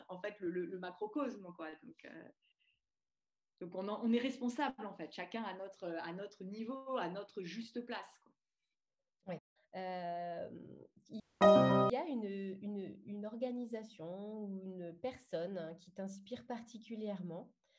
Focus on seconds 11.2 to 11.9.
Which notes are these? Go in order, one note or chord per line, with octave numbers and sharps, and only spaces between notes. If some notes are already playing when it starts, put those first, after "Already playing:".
G3 D#5
C3
G3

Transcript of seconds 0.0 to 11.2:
en fait le, macrocosme quoi. Donc, euh, donc on, on, est responsable en fait, chacun à notre, à notre niveau, à notre juste place. Quoi. il